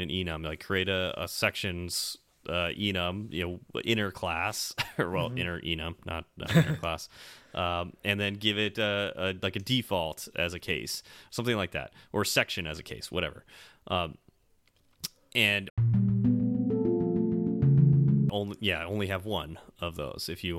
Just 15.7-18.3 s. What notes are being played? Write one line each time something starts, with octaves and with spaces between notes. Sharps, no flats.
A#2
G3
A#2
B3
A3
C4
A4
F4
F3
A3
F3
C#4
C#3
E3
C#3
G#3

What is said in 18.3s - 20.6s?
only yeah only have one of those if you